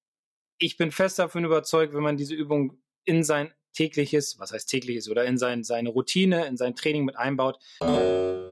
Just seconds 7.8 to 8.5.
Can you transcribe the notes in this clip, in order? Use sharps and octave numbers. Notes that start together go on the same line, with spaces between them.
E2
D3
F#2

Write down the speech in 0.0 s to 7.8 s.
Ich bin fest davon überzeugt, wenn man diese Übung in sein tägliches, was heißt tägliches, oder in sein, seine Routine, in sein Training mit einbaut,